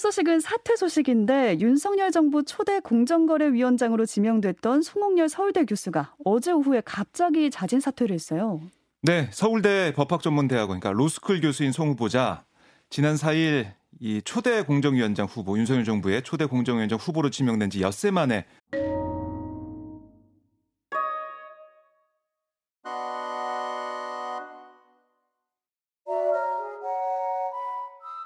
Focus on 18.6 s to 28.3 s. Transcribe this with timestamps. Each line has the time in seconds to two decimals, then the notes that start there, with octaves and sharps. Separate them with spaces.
18.73 G1 F2 A2 C#4 D#4 C#5
20.92 C#5 D#5
22.85 B3 D4 F#4 D#5 C6 F#6
26.07 F#4 D5 E5 A#5
26.33 C#5 A#5 F6
26.60 G#4
26.82 C#5 F#5 A#5
27.49 B5
28.01 D#6 E6